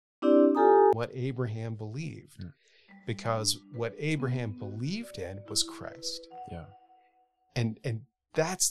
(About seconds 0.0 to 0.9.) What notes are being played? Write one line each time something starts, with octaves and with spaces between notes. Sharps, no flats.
C4 D4 E4 G4 D5
F4 G4 A4 G#5 A#5 D#6